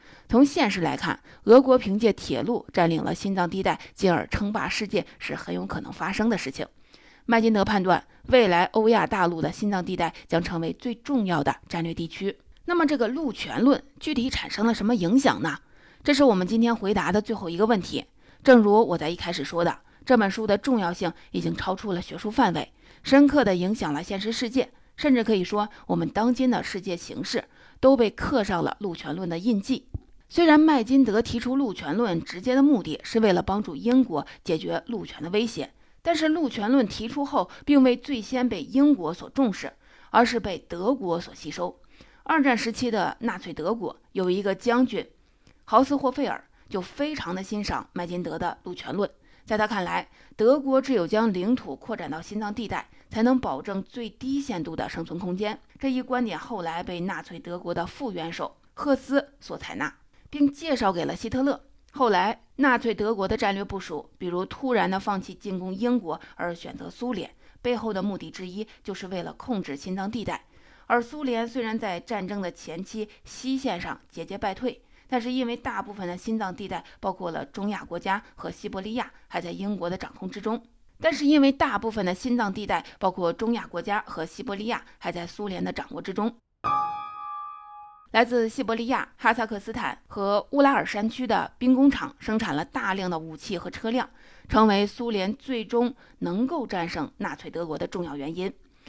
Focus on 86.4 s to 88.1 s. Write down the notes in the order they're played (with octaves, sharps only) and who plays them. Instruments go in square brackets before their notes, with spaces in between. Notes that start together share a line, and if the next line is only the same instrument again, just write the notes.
[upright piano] G#5 D6 D#6